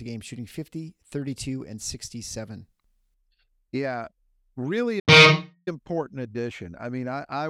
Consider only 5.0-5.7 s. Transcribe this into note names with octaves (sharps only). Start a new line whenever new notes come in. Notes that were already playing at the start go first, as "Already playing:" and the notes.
D#3